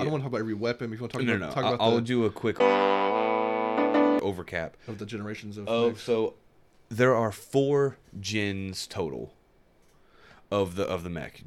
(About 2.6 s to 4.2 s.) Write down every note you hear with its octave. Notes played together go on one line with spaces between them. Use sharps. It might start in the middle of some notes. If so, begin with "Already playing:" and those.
Already playing: G2 B3
A2
B3 D4
B3 D4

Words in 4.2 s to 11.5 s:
overcap. of the generations of. Oh, mechs. so there are four gens total of the of the mech.